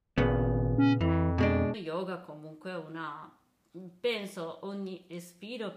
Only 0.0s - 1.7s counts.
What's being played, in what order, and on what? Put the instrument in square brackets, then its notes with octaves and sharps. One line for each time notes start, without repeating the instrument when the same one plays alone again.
[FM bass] G#1 [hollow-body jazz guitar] A#2 C#3 B3
[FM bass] C#4
[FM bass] F2 [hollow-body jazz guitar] E3
[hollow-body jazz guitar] B2 G#3 D4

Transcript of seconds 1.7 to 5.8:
yoga, comunque una penso ogni respiro